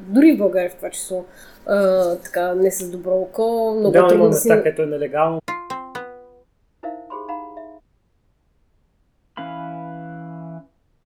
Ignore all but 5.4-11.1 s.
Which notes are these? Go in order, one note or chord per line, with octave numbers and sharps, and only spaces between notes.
F4
C4
B3
D#4 E4 A#4 C5 E5 F5
G4 G#4 C5 B5 C6
D#4 F5 F#5 A#5 B5
E5
E3 C#4 B4 F5 B5